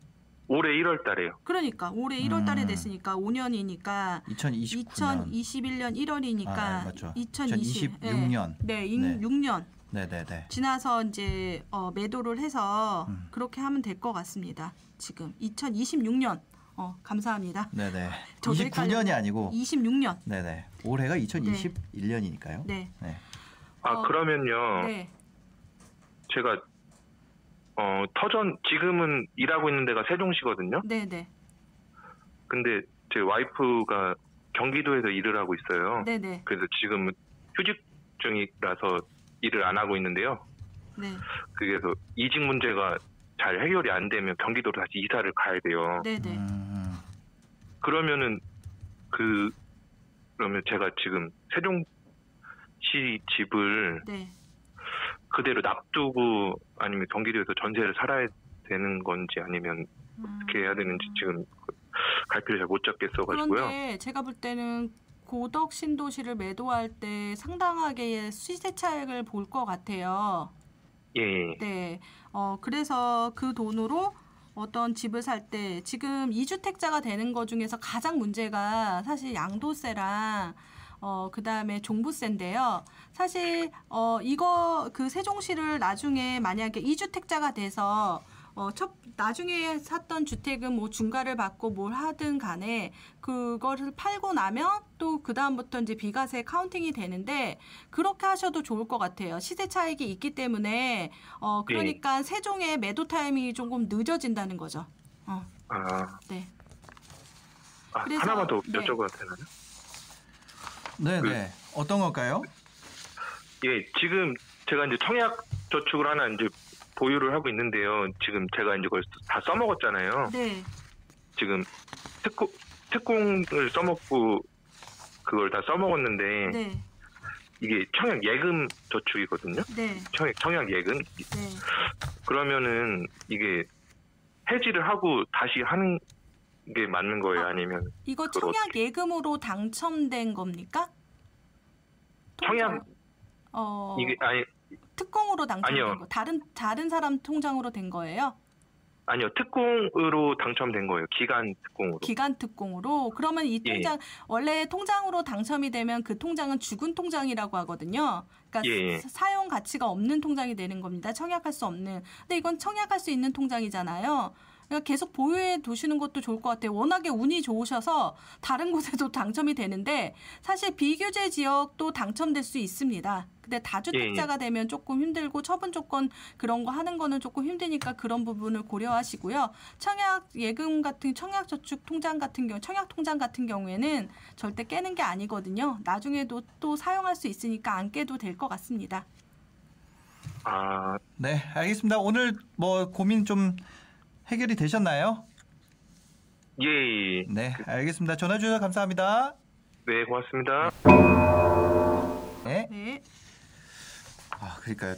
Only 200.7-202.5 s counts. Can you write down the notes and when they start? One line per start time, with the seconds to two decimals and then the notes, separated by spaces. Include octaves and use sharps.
200.85 G1 F2 F#3 B5 D#7